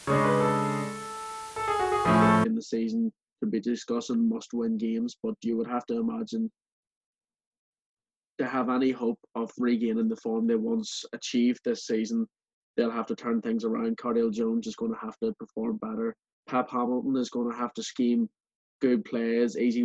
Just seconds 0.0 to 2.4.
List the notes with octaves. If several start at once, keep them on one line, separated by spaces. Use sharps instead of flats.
C#3 G#3 D4 C#5
B4
A4
A4
G#4
F#4
G#4
A2 F3 A3 C#4 G#4
A4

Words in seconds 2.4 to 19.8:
in the season to be discussing must win games, but you would have to imagine to have any hope of regaining the form they once achieved this season, they'll have to turn things around. Cardale Jones is going to have to perform better. Pep Hamilton is going to have to scheme good plays, easy